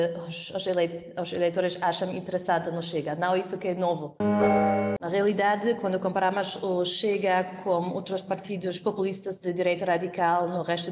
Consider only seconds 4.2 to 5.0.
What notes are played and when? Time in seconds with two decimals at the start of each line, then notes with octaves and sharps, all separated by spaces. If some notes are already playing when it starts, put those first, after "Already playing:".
Already playing: G#2 G#3
4.40 G#4 B4 D5 G5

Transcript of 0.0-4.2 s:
os, eleitores acham interessante no Chega. Não isso que é novo.